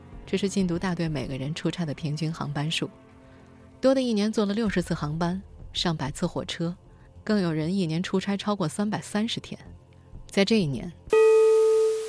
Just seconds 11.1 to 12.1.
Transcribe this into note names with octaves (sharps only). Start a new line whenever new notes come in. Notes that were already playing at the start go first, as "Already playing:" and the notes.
A4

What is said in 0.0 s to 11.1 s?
这是禁毒大队每个人出差的平均航班数。多的一年坐了六十次航班，上百次火车，更有人一年出差超过三百三十天。在这一年，